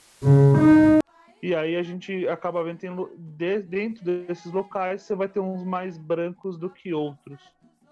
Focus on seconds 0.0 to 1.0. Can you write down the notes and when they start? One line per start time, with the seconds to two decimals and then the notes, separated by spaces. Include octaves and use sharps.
0.23 C#3
0.58 D#4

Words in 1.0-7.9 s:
E aí a gente acaba vendo tem, de, dentro desses locais você vai ter uns mais brancos do que outros.